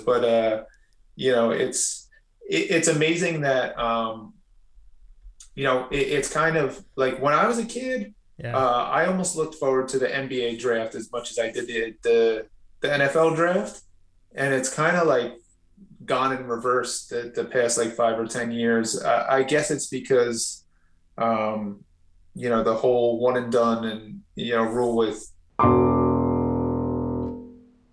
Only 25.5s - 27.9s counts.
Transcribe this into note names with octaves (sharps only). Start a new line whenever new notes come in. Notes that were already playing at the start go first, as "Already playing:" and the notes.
E1 F#4 C6 D6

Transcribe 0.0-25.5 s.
But uh, you know, it's it, it's amazing that um, you know it, it's kind of like when I was a kid. Yeah. Uh, I almost looked forward to the NBA draft as much as I did the the, the NFL draft, and it's kind of like gone in reverse the, the past like five or ten years. Uh, I guess it's because, um, you know, the whole one and done and you know rule with